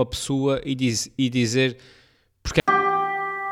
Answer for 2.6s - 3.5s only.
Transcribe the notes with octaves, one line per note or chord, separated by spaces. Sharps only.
G4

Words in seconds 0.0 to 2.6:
pessoa e, diz, e dizer porque